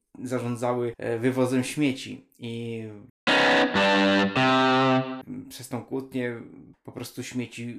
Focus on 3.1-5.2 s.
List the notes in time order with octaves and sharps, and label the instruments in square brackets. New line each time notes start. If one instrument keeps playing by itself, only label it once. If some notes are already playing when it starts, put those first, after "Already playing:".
[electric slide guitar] B3 C#4 D#4
G2 D4
C3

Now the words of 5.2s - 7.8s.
przez tą kłótnię po prostu śmieci